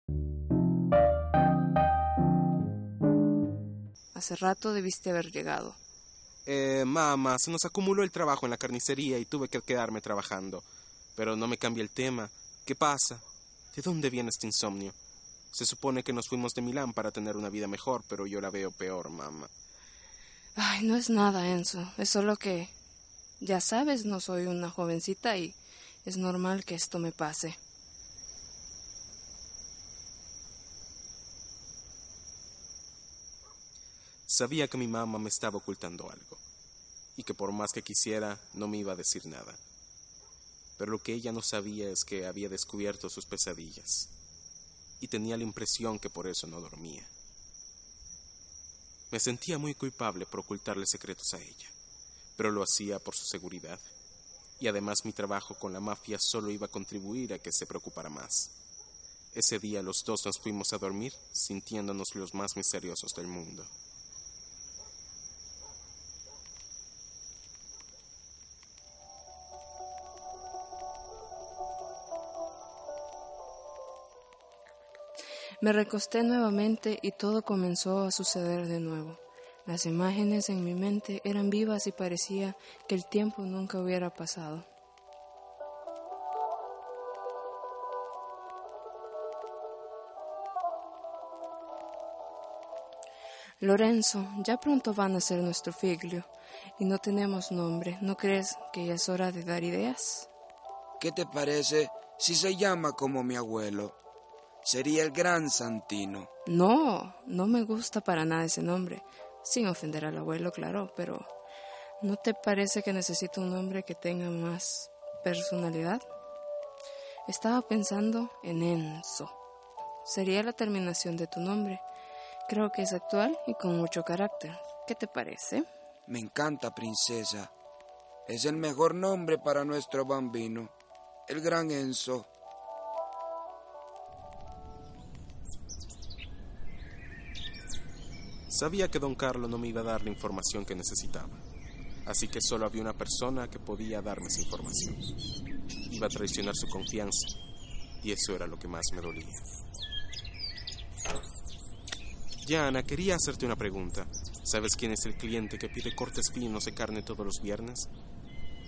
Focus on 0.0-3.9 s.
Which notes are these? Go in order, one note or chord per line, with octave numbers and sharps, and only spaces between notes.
D2
C3 F3 C4 D#4
D#2 D5 F5
D3 F3 C4 D#5 G5
D#2 D#5 G5
D3 F3 C4
G#2
D#3 G#3 D4
G#2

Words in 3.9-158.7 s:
Hace rato debiste haber llegado. Eh, mamá, se nos acumuló el trabajo en la carnicería y tuve que quedarme trabajando. Pero no me cambia el tema. ¿Qué pasa? ¿De dónde viene este insomnio? Se supone que nos fuimos de Milán para tener una vida mejor, pero yo la veo peor, mamá. Ay, no es nada, Enzo. Es solo que... Ya sabes, no soy una jovencita y es normal que esto me pase. Sabía que mi mamá me estaba ocultando algo, y que por más que quisiera no me iba a decir nada. Pero lo que ella no sabía es que había descubierto sus pesadillas, y tenía la impresión que por eso no dormía. Me sentía muy culpable por ocultarle secretos a ella, pero lo hacía por su seguridad, y además mi trabajo con la mafia solo iba a contribuir a que se preocupara más. Ese día los dos nos fuimos a dormir sintiéndonos los más misteriosos del mundo. Me recosté nuevamente y todo comenzó a suceder de nuevo. Las imágenes en mi mente eran vivas y parecía que el tiempo nunca hubiera pasado. Lorenzo, ya pronto van a ser nuestro figlio y no tenemos nombre. ¿No crees que ya es hora de dar ideas? ¿Qué te parece si se llama como mi abuelo? Sería el gran Santino. No, no me gusta para nada ese nombre. Sin ofender al abuelo, claro, pero ¿no te parece que necesito un nombre que tenga más personalidad? Estaba pensando en Enzo. Sería la terminación de tu nombre. Creo que es actual y con mucho carácter. ¿Qué te parece? Me encanta, princesa. Es el mejor nombre para nuestro bambino, el gran Enzo. Sabía que don Carlos no me iba a dar la información que necesitaba, así que solo había una persona que podía darme esa información. Iba a traicionar su confianza, y eso era lo que más me dolía. Ya, Ana, quería hacerte una pregunta. ¿Sabes quién es el cliente que pide cortes finos de carne todos los viernes?